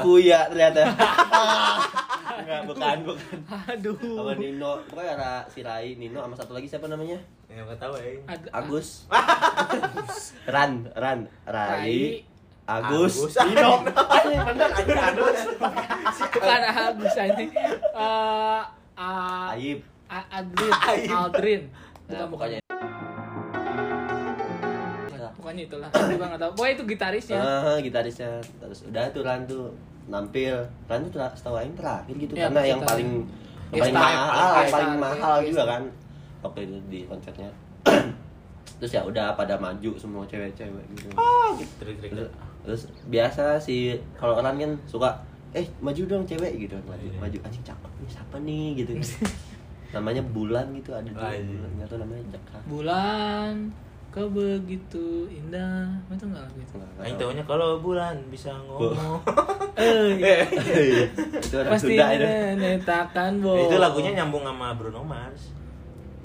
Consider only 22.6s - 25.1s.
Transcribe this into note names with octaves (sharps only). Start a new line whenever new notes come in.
F#4
A1 F4
G#2 E3
A1
G#2 E3
E2 E4 F#4
F4 G4
B2
F#4 G#4
E2 F#4 G#4
B2 F#4 G#4
A#1 G4 A4
G4 A4
A2 F3
A#1 F#4 G#4
A2 F3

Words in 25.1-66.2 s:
itulah. Pokoknya itulah. Juga nggak tahu. Pokoknya itu gitarisnya. Ah, gitarisnya terus udah tuh Ran tuh nampil Ran tuh ter- setahu Aing terakhir gitu Ya, karena yang paling yang Ya, paling mahal paling paling, style. mahal Ya, juga kan waktu itu di konsernya terus ya udah pada maju semua cewek-cewek gitu Trik-trik. terus, terus biasa sih kalau orang kan suka eh maju dong cewek gitu maju Iya. maju anjing cakep nih siapa nih gitu namanya bulan gitu ada dua iya. bulan nggak tahu namanya Jaka Bulan kau begitu indah. Itu enggak lagu itu. Nggak- nggak Aing tahu. tahunya kalau bulan bisa ngomong. Eh, itu orang pasti Sunda itu menetakan bo. Itu lagunya nyambung sama Bruno Mars.